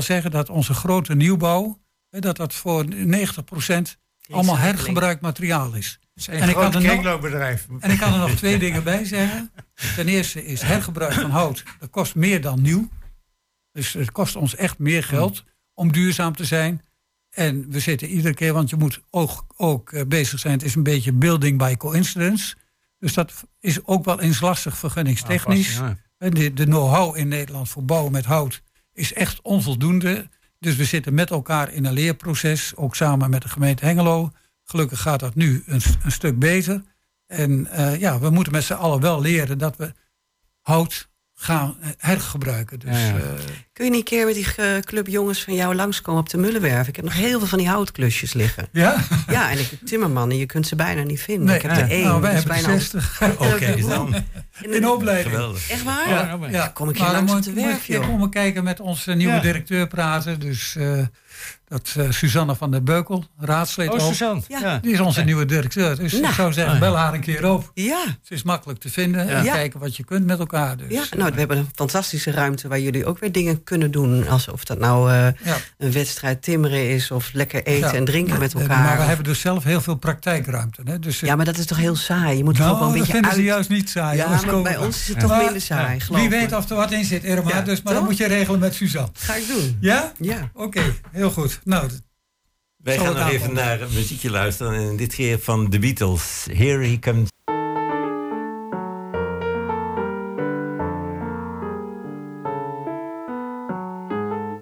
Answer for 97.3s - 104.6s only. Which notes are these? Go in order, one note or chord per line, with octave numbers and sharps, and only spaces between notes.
D#3 A4
A4
D4 A4
G#4
A3 A4
F#3
F2 A#4
A#4
A#3
A4
G3 A#4
D3 B4
F2 A4
A#3
G3 G#4
D3
C#3 A4
E4
B3
F#3
G#2 G#4
A4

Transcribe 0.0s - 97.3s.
zeggen dat onze grote nieuwbouw... dat dat voor 90% allemaal hergebruikt materiaal is. Zijn En ik kan er nog-. En ik kan er nog twee dingen bij zeggen. Ten eerste is hergebruik van hout. Dat kost meer dan nieuw. Dus het kost ons echt meer geld om duurzaam te zijn. En we zitten iedere keer, want je moet ook, ook eh, bezig zijn. Het is een beetje building by coincidence. Dus dat is ook wel eens lastig vergunningstechnisch. Ja. De, de know-how in Nederland voor bouwen met hout is echt onvoldoende. Dus we zitten met elkaar in een leerproces, ook samen met de gemeente Hengelo. Gelukkig gaat dat nu een, een stuk beter. En eh, ja, we moeten met z'n allen wel leren dat we hout gaan eh, hergebruiken. Dus, Ja, ja. eh, Kun je niet een keer met die eh, clubjongens van jou langskomen op de Mullenwerf? Ik heb nog heel veel van die houtklusjes liggen. ja? Ja, en ik heb timmermannen, je kunt ze bijna niet vinden. Nee, ik heb er één. nou, wij hebben bijna 60. Oké, is dan. In opleiding. Geweldig. Echt waar? Ja, kom ik hier maar dan langs moet, op de moet werf, je joh. komen kijken met onze nieuwe Ja. directeur praten. Dus eh, dat eh, Suzanne van der Beukel, raadslid Oh, ook. Suzanne. Ja. Ja. Die is onze nieuwe directeur. Dus Nou. ik zou zeggen, Ah, bel haar een keer op. Ja, Ze is makkelijk te vinden en Ja. kijken wat je kunt met elkaar. Dus, ja, nou, we hebben een fantastische ruimte waar jullie ook weer dingen kunnen doen. Alsof dat nou eh, ja. een wedstrijd timmeren is of lekker eten Ja. en drinken met Eh, elkaar. Maar we hebben dus zelf heel veel praktijkruimte. Hè? Dus, Ja, maar dat is toch heel saai? Je moet toch nou, wel een dat beetje vinden uit... ze juist niet saai. ja, maar komen bij ons is het toch minder saai, geloof Wie me. weet of er wat in zit, Irma. Ja, dus, maar toch? dat moet je regelen met Suzanne. Ga ik doen. Ja? Ja. Oké, heel goed. Nou, d- Wij gaan nog even naar een muziekje luisteren. En dit keer van The Beatles. Here He Comes